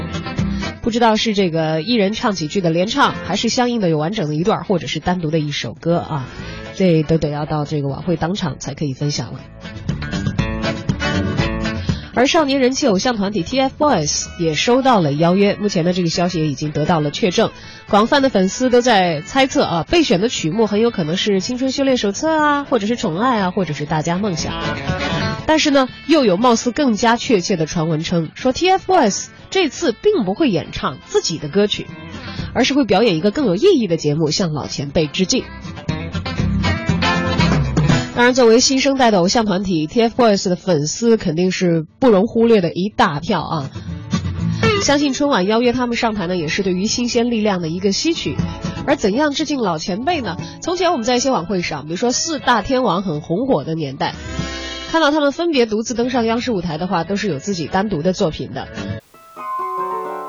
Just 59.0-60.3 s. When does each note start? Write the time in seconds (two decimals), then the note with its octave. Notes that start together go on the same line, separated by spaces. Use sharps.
59.14 E5
59.36 D#5 F#5 C6 D#6
59.59 F#4 C6
59.77 F#3 C5 D5
59.91 A4 A#5
60.05 D4 E5 F5 G5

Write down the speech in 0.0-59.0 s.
不知道是这个一人唱几句的联唱，还是相应的有完整的一段，或者是单独的一首歌啊？这都得要到这个晚会当场才可以分享了。而少年人气偶像团体 TFBOYS 也收到了邀约，目前的这个消息也已经得到了确证。广泛的粉丝都在猜测啊，备选的曲目很有可能是《青春修炼手册》啊，或者是《宠爱》啊，或者是《大家梦想》。但是呢，又有貌似更加确切的传闻称，说 TFBOYS。这次并不会演唱自己的歌曲，而是会表演一个更有意义的节目，向老前辈致敬。当然，作为新生代的偶像团体，TFBOYS 的粉丝肯定是不容忽略的一大票啊！相信春晚邀约他们上台呢，也是对于新鲜力量的一个吸取。而怎样致敬老前辈呢？从前我们在一些晚会上，比如说四大天王很红火的年代，看到他们分别独自登上央视舞台的话，都是有自己单独的作品的。